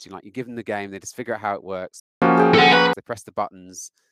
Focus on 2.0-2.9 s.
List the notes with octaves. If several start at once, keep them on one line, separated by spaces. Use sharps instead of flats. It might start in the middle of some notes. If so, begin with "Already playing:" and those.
F3 A#3 C#4 F#4
G#4 G5 G#5
A4 F#5
B4 F#5 A#5 C#6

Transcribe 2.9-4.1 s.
they press the buttons,